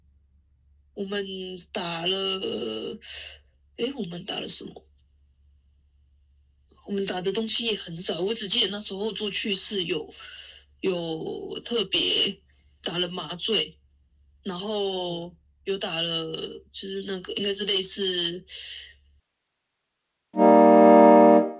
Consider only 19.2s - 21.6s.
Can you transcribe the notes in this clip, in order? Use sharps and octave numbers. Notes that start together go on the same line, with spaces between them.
G3 A#3 D#4